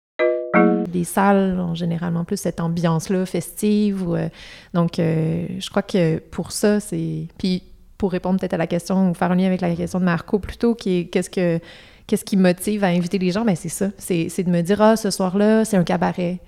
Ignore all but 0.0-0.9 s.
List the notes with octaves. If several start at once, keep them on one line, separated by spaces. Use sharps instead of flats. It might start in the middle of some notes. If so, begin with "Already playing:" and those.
F4 B4 D#5
F#3 A3 A#3 E4 G#4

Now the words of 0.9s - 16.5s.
Les salles ont généralement plus cette ambiance-là festive. euh, donc euh, je crois que pour ça, c'est... Puis pour répondre peut-être à la question, ou faire un lien avec la question de Marco plutôt, qui est qu'est-ce que qu'est-ce qui motive à inviter les gens? Ben c'est ça. C'est de me dire, ah, ce soir-là, c'est un cabaret.